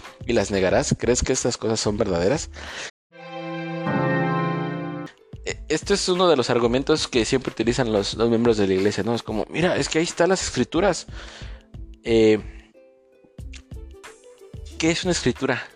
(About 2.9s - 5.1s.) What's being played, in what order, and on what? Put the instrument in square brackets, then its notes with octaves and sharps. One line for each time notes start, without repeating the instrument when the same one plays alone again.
[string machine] E3 C5 G5
[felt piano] G1 C#3 [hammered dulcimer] F3 C4 D4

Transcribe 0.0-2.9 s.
¿Y las negarás? ¿Crees que estas cosas son verdaderas?